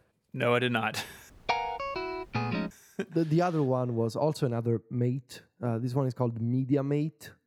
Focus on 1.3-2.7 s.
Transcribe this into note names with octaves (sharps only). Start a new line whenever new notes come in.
A#4 B4 F5 F#5 G#5 A#5
C#5
E4 F#4
A#2 A3 B3 G#4
F3 G#3 A3 C#4 D#4